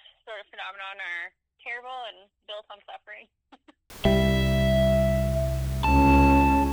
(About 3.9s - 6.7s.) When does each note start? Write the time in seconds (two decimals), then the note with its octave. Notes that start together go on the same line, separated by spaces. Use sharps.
4.05 C2 G3 E5
5.84 C#2 C#4 A5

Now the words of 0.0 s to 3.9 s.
sort of phenomenon are terrible and built on suffering,